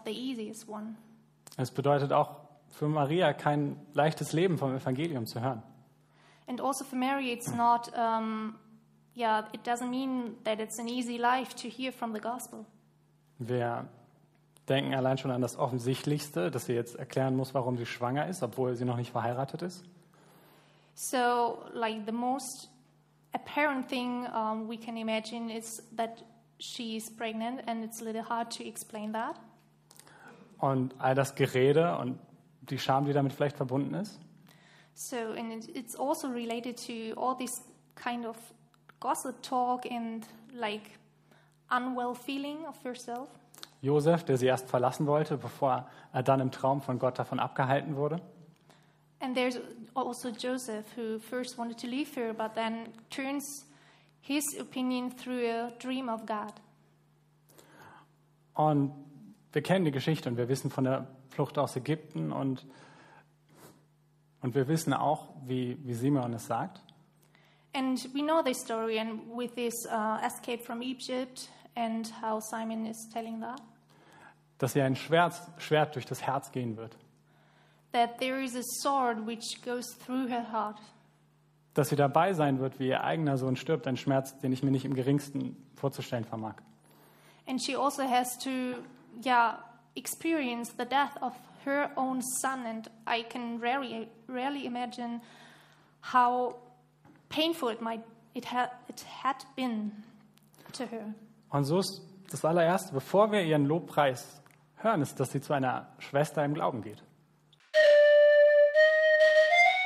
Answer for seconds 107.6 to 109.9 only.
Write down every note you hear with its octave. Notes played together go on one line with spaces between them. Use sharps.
D#5
D5
D#5
D#5
D#5
F5
F#5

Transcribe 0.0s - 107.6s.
the easiest one. Es bedeutet auch für Maria kein leichtes Leben vom Evangelium zu hören. And also for Mary, it's not, um, yeah, it doesn't mean that it's an easy life to hear from the gospel. Wir denken allein schon an das Offensichtlichste, dass sie jetzt erklären muss, warum sie schwanger ist, obwohl sie noch nicht verheiratet ist. So, like, the most apparent thing um, we can imagine is that she's pregnant, and it's a little hard to explain that. Und all das Gerede und die Scham, die damit vielleicht verbunden ist. So, and it- it's also related to all this kind of gossip talk and like unwell feeling of yourself. Josef, der sie erst verlassen wollte, bevor er dann im Traum von Gott davon abgehalten wurde. And there's also Joseph, who first wanted to leave her, but then turns his opinion through a dream of God. Und wir kennen die Geschichte und wir wissen von der Flucht aus Ägypten und, und wir wissen auch, wie, wie Simeon es sagt. And we know this story, and with this uh, escape from Egypt, and how Simon is telling that, dass ihr ein Schwert, Schwert durch das Herz gehen wird. that there is a sword which goes through her heart, Dass sie dabei sein wird, wie ihr eigener Sohn stirbt, ein Schmerz, den ich mir nicht im geringsten vorzustellen vermag. and she also has to, yeah, experience the death of her own son, and I can rarely, rarely imagine how painful it might it had it had been to her. Und so ist das allererste, bevor wir ihren Lobpreis hören, ist, dass sie zu einer Schwester im Glauben geht.